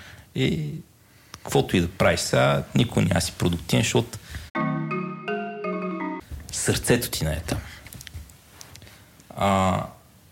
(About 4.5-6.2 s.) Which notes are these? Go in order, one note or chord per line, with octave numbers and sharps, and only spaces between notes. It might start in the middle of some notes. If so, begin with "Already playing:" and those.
D#3 F#3 A3 C4 E4
F#3 F#4
G#3 G#4
F#3 F#4
E4
F#3 F#4
E4
F#3 C#4 D#4